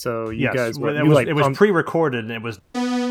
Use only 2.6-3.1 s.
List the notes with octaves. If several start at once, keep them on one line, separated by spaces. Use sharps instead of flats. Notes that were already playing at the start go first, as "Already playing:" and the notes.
B3